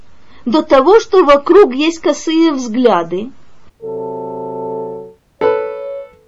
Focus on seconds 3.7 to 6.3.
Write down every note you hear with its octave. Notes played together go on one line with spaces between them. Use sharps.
C3 F#3 A4
A4 B4 C#5 B5